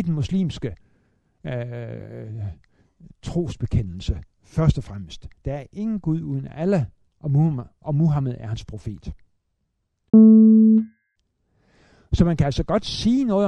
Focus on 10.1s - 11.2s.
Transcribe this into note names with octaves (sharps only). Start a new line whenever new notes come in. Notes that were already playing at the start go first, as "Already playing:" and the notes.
A3